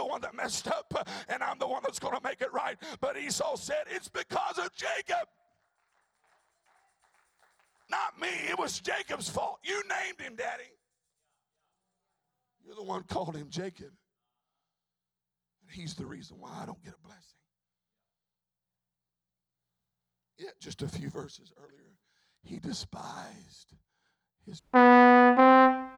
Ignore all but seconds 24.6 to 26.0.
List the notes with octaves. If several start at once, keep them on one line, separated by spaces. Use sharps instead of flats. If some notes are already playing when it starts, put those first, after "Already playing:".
B3
C4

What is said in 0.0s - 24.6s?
one that messed up and I'm the one that's going to make it right. But Esau said, It's because of Jacob. Not me. It was Jacob's fault. You named him, Daddy. You're the one called him Jacob. And he's the reason why I don't get a blessing. Yet, yeah, just a few verses earlier, he despised his